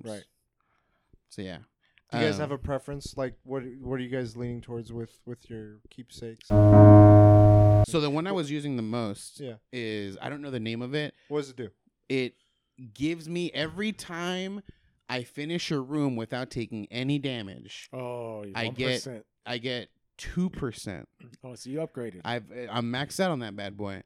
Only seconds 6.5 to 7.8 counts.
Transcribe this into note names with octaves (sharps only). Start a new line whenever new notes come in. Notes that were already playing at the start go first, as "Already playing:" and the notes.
Already playing: G#2
G#2